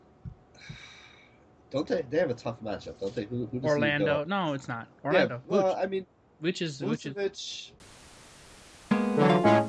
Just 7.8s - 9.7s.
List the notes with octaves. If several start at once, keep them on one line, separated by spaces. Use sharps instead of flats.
G#3 A#3 B3
D3 E3 F#3
F4 F5
A2 G#3 C#4